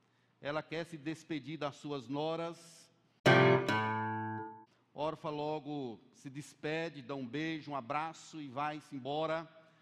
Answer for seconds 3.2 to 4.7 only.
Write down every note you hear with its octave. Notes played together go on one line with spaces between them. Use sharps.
A2 C3 F3 G3 A3
A2